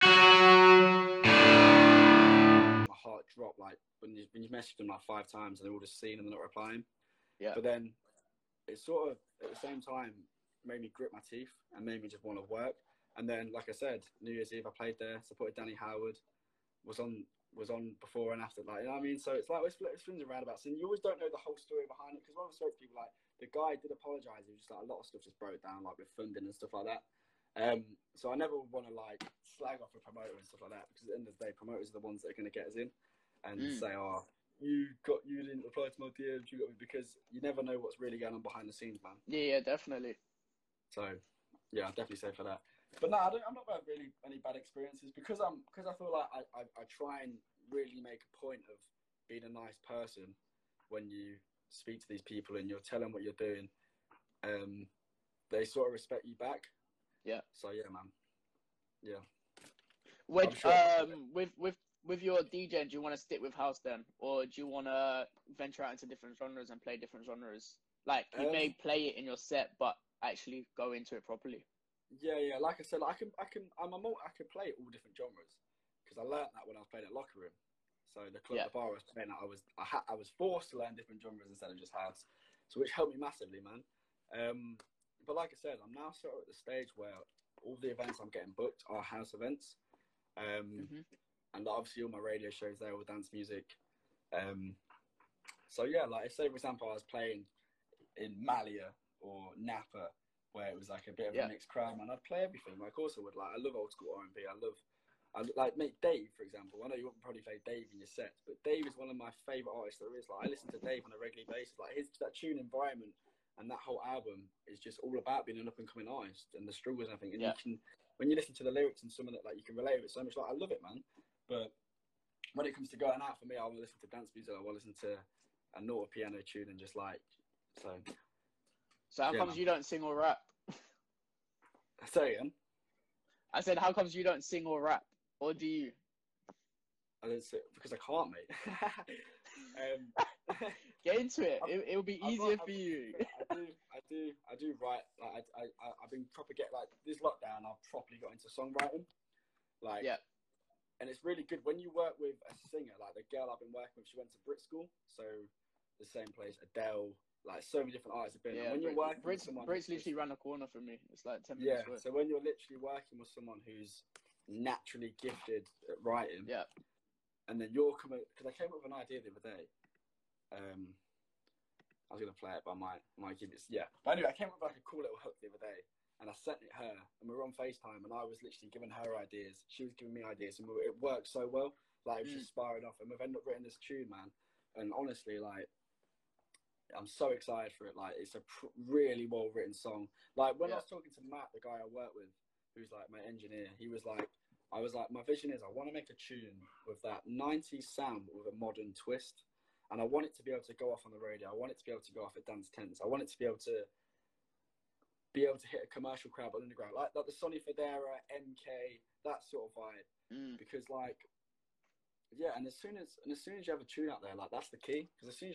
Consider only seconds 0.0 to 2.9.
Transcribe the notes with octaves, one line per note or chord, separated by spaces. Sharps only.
F#3 F#4
A2 D4